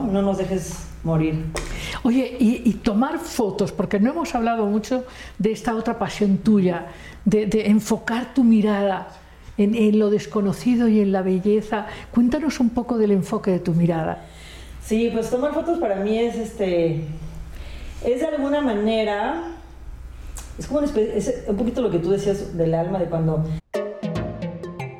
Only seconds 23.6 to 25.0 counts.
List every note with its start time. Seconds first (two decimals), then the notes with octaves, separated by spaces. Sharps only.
23.74 G#3 F#4 G#4 D5 A5 A6
24.03 E3 G#3
24.15 A#1 F#2 A2 G#3 A#3 F4
24.42 E3 F3
24.63 F4
24.79 C3 G5 C7 E7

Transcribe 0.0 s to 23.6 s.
No nos dejes morir. Oye, y, tomar fotos, porque no hemos hablado mucho de esta otra pasión tuya, de, enfocar tu mirada en, en, lo desconocido y en la belleza. Cuéntanos un poco del enfoque de tu mirada. Sí, pues tomar fotos para mí es este, es de alguna manera es como un poquito lo que tú decías del alma, de cuando